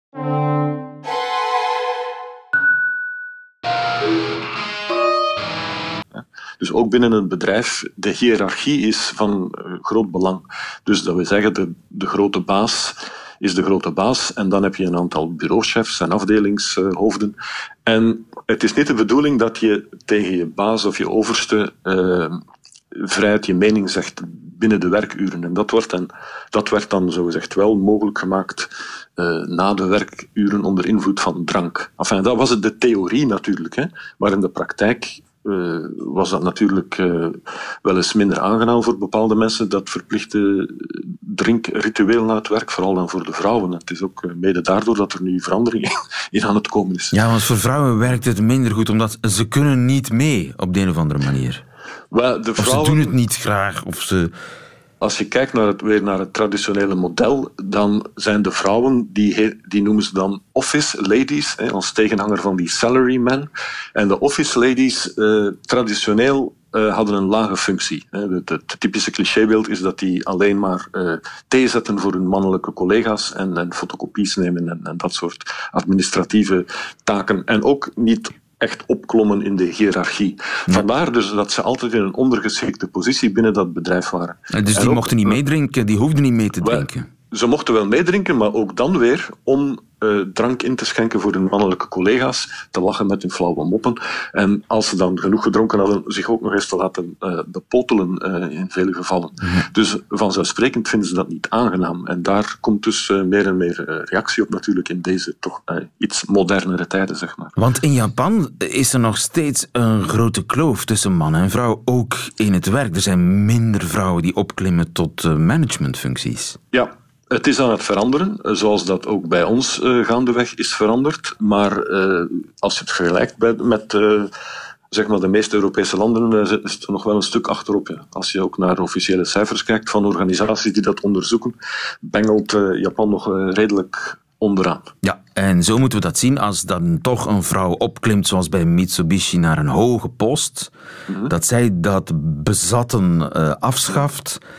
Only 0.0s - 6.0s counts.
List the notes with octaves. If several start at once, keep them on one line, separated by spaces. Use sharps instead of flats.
D3 C4
A4 B4 F#5 G#5 A5 C6
F#6
B1 A#2 F5
E4 G#4
G#3
F4 D5 D#5 C#6
G#2 E3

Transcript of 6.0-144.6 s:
Hè. Dus ook binnen een bedrijf, de hiërarchie is van uh, groot belang. Dus dat wil zeggen, de, de grote baas is de grote baas en dan heb je een aantal bureauchefs en afdelingshoofden. En het is niet de bedoeling dat je tegen je baas of je overste uh, vrijheid je mening zegt binnen de werkuren. En dat, wordt dan, dat werd dan zogezegd wel mogelijk gemaakt uh, na de werkuren onder invloed van drank. Enfin, dat was het de theorie natuurlijk, hè. maar in de praktijk uh, was dat natuurlijk uh, wel eens minder aangenaam voor bepaalde mensen, dat verplichte drinkritueel na het werk, vooral dan voor de vrouwen. Het is ook mede daardoor dat er nu verandering in aan het komen is. Ja, want voor vrouwen werkt het minder goed, omdat ze kunnen niet mee op de een of andere manier. Well, de vrouwen, of ze doen het niet graag, of ze... Als je kijkt naar het, weer naar het traditionele model, dan zijn de vrouwen, die, die noemen ze dan office ladies, hè, als tegenhanger van die salarymen. En de office ladies, uh, traditioneel uh, hadden een lage functie. Het, het typische clichébeeld is dat die alleen maar uh, thee zetten voor hun mannelijke collega's en, en fotocopies nemen en, en, dat soort administratieve taken. En ook niet echt opklommen in de hiërarchie. Vandaar dus dat ze altijd in een ondergeschikte positie binnen dat bedrijf waren. Dus die mochten niet meedrinken, die hoefden niet mee te drinken? Ze mochten wel meedrinken, maar ook dan weer om uh, drank in te schenken voor hun mannelijke collega's, te lachen met hun flauwe moppen. En als ze dan genoeg gedronken hadden, zich ook nog eens te laten uh, bepotelen uh, in vele gevallen. Dus vanzelfsprekend vinden ze dat niet aangenaam. En daar komt dus meer en meer reactie op natuurlijk in deze toch iets modernere tijden, zeg maar. Want in Japan is er nog steeds een grote kloof tussen man en vrouw, ook in het werk. Er zijn minder vrouwen die opklimmen tot managementfuncties. Ja, het is aan het veranderen, eh, zoals dat ook bij ons uh, gaandeweg is veranderd. Maar uh, als je het vergelijkt bij, met uh, zeg maar de meeste Europese landen, is het er nog wel een stuk achterop. Ja. Als je ook naar officiële cijfers kijkt van organisaties die dat onderzoeken, bengelt Japan nog redelijk onderaan. Ja, en zo moeten we dat zien als dan toch een vrouw opklimt, zoals bij Mitsubishi, naar een hoge post, mm-hmm. dat zij dat bezatten afschaft.